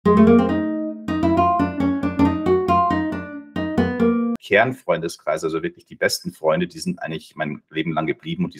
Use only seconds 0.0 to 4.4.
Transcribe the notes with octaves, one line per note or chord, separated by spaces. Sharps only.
G#3
A3
A#3
C4
D#4
D#4
E4
F4
D4
C#4
D4
D4
D#4
F#4
F4
D#4
D4
D#4
B3
A#3